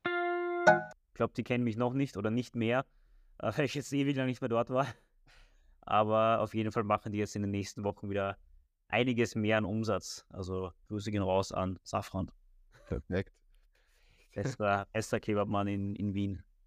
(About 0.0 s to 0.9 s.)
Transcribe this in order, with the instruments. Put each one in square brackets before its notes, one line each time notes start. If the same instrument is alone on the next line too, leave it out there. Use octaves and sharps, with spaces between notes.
[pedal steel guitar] F4 F5
[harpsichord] D#5 F#5 G#5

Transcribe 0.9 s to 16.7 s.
Ich glaube, die kennen mich noch nicht oder nicht mehr, äh, weil ich jetzt ewig lang nicht mehr dort war. Aber auf jeden Fall machen die jetzt in den nächsten Wochen wieder einiges mehr an Umsatz. Also Grüße gehen raus an Safran. Perfekt. Bester, bester Kebabmann in, in Wien.